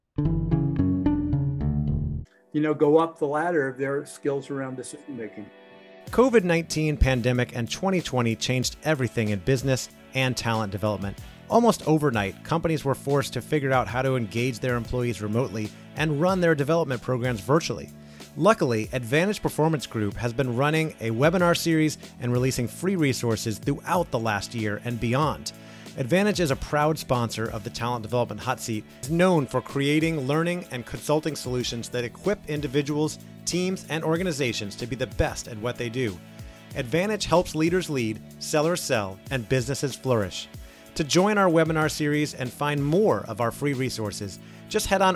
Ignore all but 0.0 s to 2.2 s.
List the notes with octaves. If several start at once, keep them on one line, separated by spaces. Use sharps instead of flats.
D3
G1 E3
C#3 E3
F#2 C#4
E1 D4
C#3
D2
E1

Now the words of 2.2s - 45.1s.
you know, go up the ladder of their skills around decision making. COVID 19 pandemic and 2020 changed everything in business and talent development. Almost overnight, companies were forced to figure out how to engage their employees remotely and run their development programs virtually. Luckily, Advantage Performance Group has been running a webinar series and releasing free resources throughout the last year and beyond. Advantage is a proud sponsor of the Talent Development Hot Seat, is known for creating learning and consulting solutions that equip individuals, teams, and organizations to be the best at what they do. Advantage helps leaders lead, sellers sell, and businesses flourish. To join our webinar series and find more of our free resources, just head on